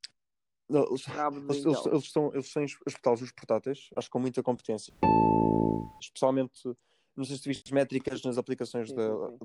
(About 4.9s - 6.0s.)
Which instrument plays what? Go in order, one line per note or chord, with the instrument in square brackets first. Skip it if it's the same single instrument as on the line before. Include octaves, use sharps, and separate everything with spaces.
[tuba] A1 [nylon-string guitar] A5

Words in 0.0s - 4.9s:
Eles, eles, eles, eles estão, eles espetá-los os portáteis, acho que com muita competência.